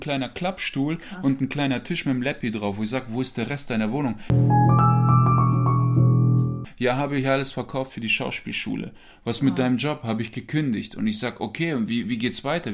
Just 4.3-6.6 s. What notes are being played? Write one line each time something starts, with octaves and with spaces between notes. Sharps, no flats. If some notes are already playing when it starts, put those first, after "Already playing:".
Already playing: E1
G#5
E1 D6
E6
E1 D6
D6
C#6
E1
C#6
E1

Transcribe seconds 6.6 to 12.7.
Ja, habe ich alles verkauft für die Schauspielschule. Was mit deinem Job? Habe ich gekündigt. Und ich sag, okay, und wie, wie geht's weiter?